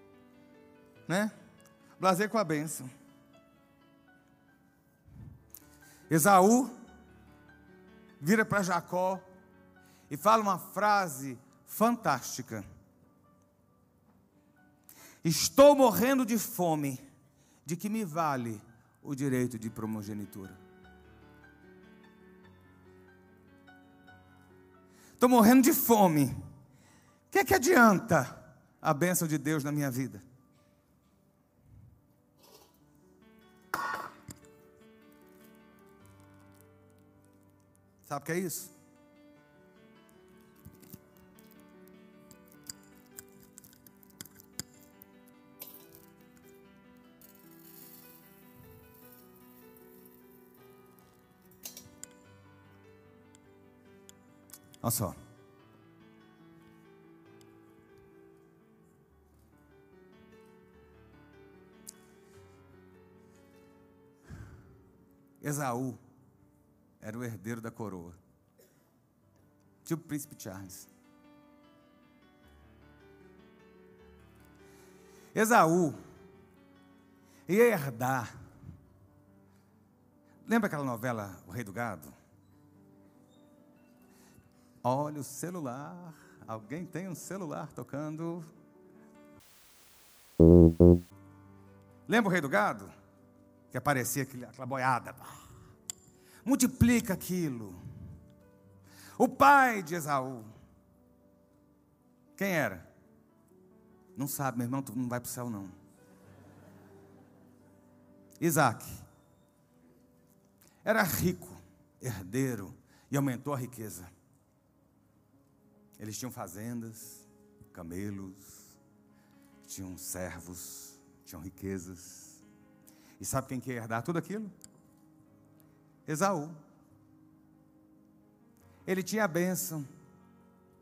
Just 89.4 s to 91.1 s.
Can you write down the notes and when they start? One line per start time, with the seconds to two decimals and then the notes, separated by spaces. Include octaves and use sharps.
90.40 E2
90.51 F2
90.61 E2
90.80 F2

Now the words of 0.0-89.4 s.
né? Blazer com a bênção. Esaú vira para Jacó e fala uma frase fantástica. Estou morrendo de fome, de que me vale o direito de primogenitura? Estou morrendo de fome. O que é que adianta a bênção de Deus na minha vida? Sabe o que é isso? Olha só. Esaú era o herdeiro da coroa. Tipo príncipe Charles. Esaú ia herdar. Lembra aquela novela O Rei do Gado? Olha o celular. Alguém tem um celular tocando.